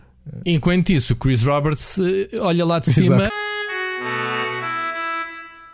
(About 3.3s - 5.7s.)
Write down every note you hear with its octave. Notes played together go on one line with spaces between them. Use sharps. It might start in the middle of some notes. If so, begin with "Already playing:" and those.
Already playing: G#4
F#4
B2 A3
F#4
E4
E4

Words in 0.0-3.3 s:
Enquanto isso, o Chris Roberts uh, olha lá de cima Exato.